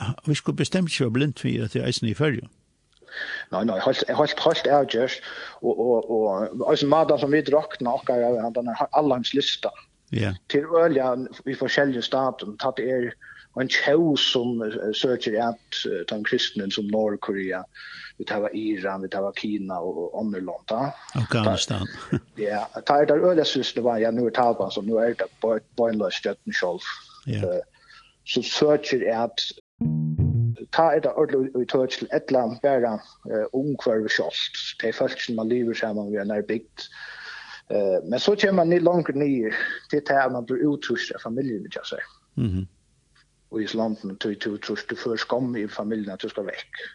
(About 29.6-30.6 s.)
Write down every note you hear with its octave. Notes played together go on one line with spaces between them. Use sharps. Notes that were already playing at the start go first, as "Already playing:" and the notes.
D#3 A#3
F#2 B2 D3 A#3
A#2